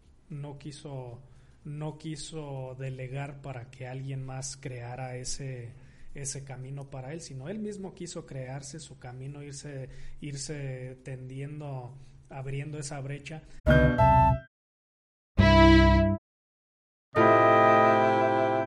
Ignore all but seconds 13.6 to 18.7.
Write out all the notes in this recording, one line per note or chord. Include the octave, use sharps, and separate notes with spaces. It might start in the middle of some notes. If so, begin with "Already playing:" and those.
C2 G2 B2 D3 D#3 D#5 G6
D#1 B1 C3 E5 A5
C2 G2 E4
A2 C3 A3 E4 F4 D#5 G5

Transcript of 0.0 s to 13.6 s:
No quiso, no quiso delegar para que alguien más creara ese, ese camino para él, sino él mismo quiso crearse su camino, irse, irse tendiendo, abriendo esa brecha,